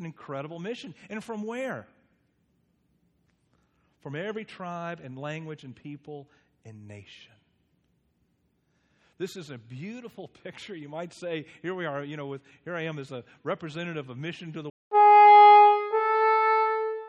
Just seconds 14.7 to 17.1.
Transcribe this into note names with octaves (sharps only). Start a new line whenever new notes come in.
G#4
A4